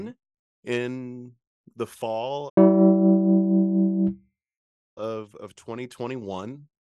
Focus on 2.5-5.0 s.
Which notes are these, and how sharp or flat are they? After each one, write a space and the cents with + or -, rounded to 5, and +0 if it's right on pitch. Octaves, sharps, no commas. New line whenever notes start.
G3 -40 E4 -5